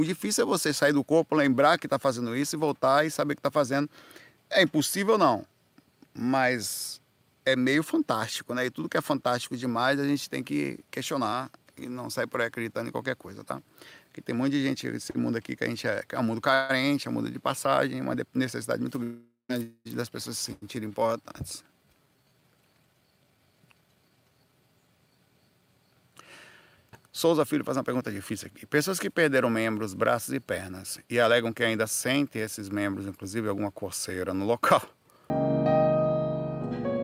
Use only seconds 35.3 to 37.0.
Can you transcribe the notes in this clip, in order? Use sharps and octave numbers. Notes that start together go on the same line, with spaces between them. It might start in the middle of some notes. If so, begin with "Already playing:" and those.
Already playing: C#2 C#3 E3 A#3 D#5 G5
D#5 G5
A#2 G#3 B3
C#5